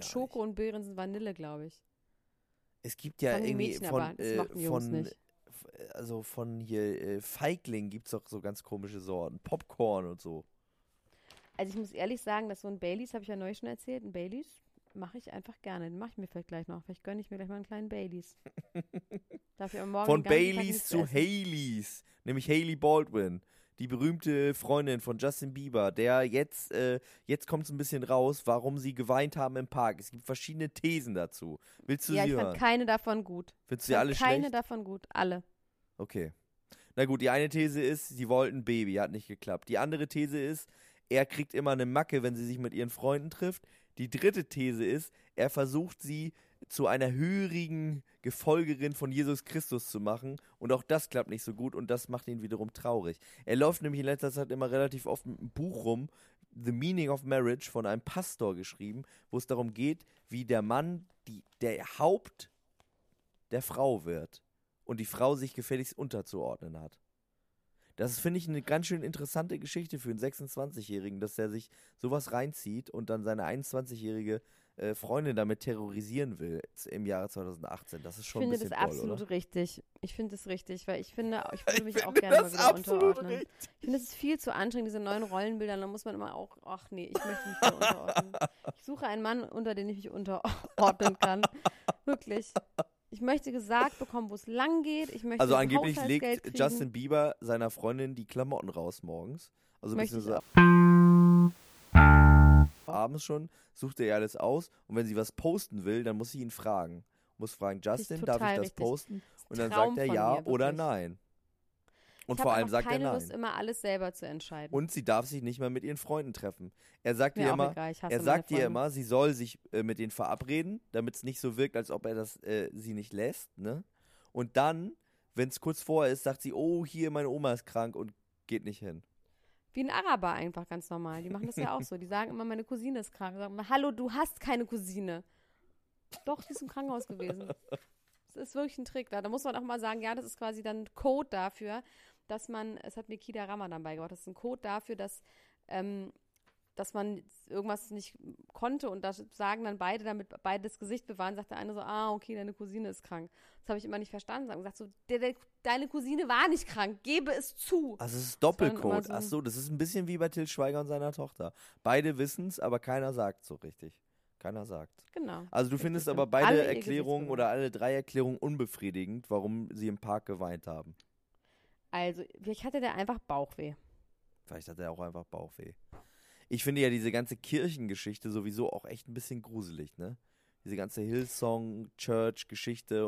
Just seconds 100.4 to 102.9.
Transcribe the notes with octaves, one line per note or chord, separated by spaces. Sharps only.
F3
D2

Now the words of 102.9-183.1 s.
auch. abends schon, sucht er ihr alles aus und wenn sie was posten will, dann muss sie ihn fragen. Muss fragen, Justin, darf ich das richtig. posten? Und dann Traum sagt er ja mir, oder nein. Und vor allem sagt er nein. Lust, immer alles selber zu entscheiden. Und sie darf sich nicht mal mit ihren Freunden treffen. Er sagt Mir ihr immer, egal, er sagt ihr immer, sie soll sich äh, mit denen verabreden, damit es nicht so wirkt, als ob er das äh, sie nicht lässt, ne? Und dann, wenn es kurz vorher ist, sagt sie, oh, hier meine Oma ist krank und geht nicht hin. Wie ein Araber einfach ganz normal. Die machen das ja auch so. Die sagen immer, meine Cousine ist krank. Sagen immer, hallo, du hast keine Cousine. Doch, die ist im Krankenhaus gewesen. Das ist wirklich ein Trick. Da, da muss man auch mal sagen, ja, das ist quasi dann ein Code dafür, dass man, es hat mir Kida Ramadan beigebracht, das ist ein Code dafür, dass, ähm, dass man irgendwas nicht konnte und das sagen dann beide, damit beide das Gesicht bewahren, sagt der eine so, ah, okay, deine Cousine ist krank. Das habe ich immer nicht verstanden. Gesagt so, der, der, deine Cousine war nicht krank, gebe es zu. Also es ist Doppelcode. so- Ach so, das ist ein bisschen wie bei Till Schweiger und seiner Tochter. Beide wissen's, aber keiner sagt so richtig. Keiner sagt. Genau. Also du findest aber beide alle Erklärungen oder alle drei Erklärungen unbefriedigend, warum sie im Park geweint haben. Also, vielleicht hatte der einfach Bauchweh. Vielleicht hat er auch einfach Bauchweh. Ich finde ja diese ganze Kirchengeschichte sowieso auch echt ein bisschen gruselig, ne? Diese ganze Hillsong, Church-Geschichte